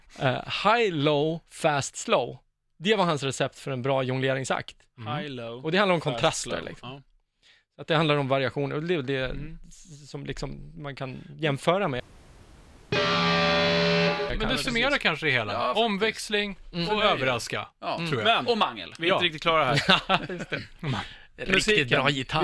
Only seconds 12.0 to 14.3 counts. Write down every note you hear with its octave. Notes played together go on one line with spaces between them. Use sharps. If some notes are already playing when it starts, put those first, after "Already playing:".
G#4 D5